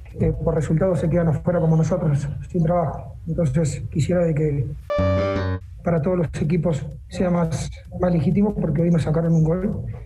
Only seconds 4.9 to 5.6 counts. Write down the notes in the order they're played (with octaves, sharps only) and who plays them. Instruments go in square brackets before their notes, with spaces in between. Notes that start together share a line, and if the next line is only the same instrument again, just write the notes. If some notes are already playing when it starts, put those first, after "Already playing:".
Already playing: [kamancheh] D5
[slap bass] F#2
G2
F#2